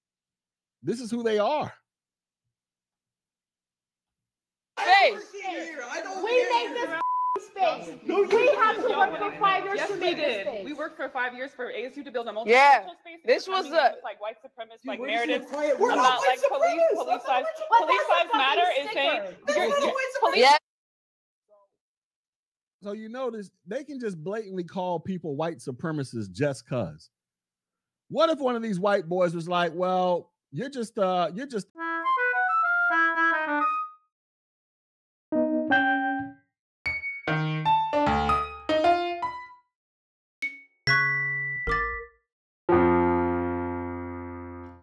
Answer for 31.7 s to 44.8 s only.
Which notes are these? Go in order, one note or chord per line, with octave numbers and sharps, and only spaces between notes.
E4
C6
B4
F#5
E6
F5
E4
E4
D#4
D4
D#6
B3 D#4
C#4 G5 G6
C#7
D#3
A5
D4
D2
D#6
D#4
F4
B5
C#7
C#3 C#6 F#6 G#6 B6
A1 A#4 D6 A6
F2 F3